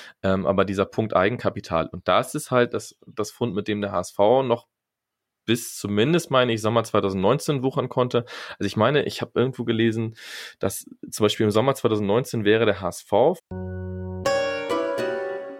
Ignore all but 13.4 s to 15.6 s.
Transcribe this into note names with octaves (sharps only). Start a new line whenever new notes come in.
F#2 F#3
D4 A#4 C#5 G5
C#4 E4 B4 D5
G3 F#4 D#5